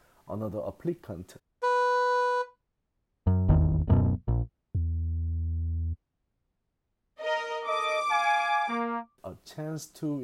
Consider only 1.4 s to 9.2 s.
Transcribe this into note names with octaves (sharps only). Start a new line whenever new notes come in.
B4
F#2
D#1 G#1 E2 D#3
D1 F#2 B2
A#1
E2
A#4 D#5
A4 D#5 D6
F5 G#5
A#3